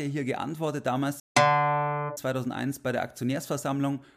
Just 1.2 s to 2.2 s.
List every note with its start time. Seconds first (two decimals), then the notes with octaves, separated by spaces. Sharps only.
1.36 D3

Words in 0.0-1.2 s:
er hier geantwortet damals